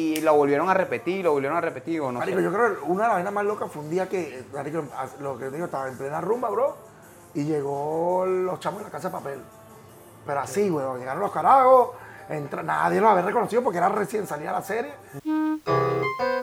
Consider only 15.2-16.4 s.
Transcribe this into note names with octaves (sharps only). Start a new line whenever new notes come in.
D#4
C2 E3 G#4 D#6
C6
B3 C5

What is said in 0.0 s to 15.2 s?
y la volvieron a repetir, lo volvieron a repetir, o no Marico, sé. yo creo que una de las vainas más locas fue un día que, marico, lo que digo, estaba en plena rumba, bro, y llegó los chamos de la casa de papel. Pero así, weón, llegaron los carajos, entra- nadie los había reconocido porque era recién salida la serie.